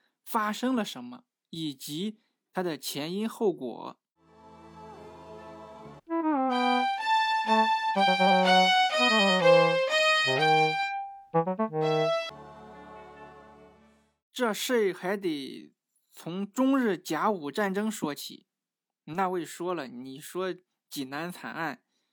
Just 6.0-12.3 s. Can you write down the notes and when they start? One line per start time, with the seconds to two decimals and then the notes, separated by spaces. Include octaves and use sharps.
6.10 E4
6.23 D#4
6.36 C4
6.50 B3 G5
6.98 A5
7.47 A3 A5
7.96 G3 G5
8.07 F#3
8.19 F#3
8.27 G3
8.31 F#3
8.44 F#5
8.92 D#5
8.99 B3
9.10 A3
9.20 G3
9.30 F#3
9.41 E3 C5
9.89 D#5
10.26 C3
10.38 D#3 G5
11.34 E3
11.46 F#3
11.59 A3
11.70 D#3
11.82 E5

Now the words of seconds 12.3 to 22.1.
这事还得从中日甲午战争说起。那位说了，你说济南惨案